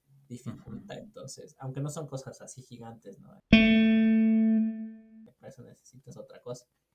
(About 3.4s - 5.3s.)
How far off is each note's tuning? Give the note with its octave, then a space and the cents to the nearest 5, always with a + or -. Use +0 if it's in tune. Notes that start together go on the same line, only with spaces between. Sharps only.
A3 +15